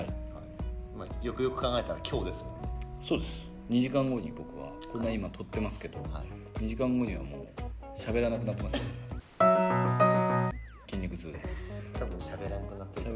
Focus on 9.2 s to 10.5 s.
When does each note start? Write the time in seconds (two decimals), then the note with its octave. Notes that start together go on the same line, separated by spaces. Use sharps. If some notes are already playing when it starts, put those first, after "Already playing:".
9.40 F#3 E5 E6
9.55 F#3
9.70 B2
9.85 B2
10.00 F#3 D#5 D#6
10.14 F#3
10.29 B2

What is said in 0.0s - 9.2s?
はい。まあ、よくよく考えたら今日ですもんね。そうです2時間後に僕はこんな今撮ってますけど、はい。2時間後にはもう 喋らなくなってますよ。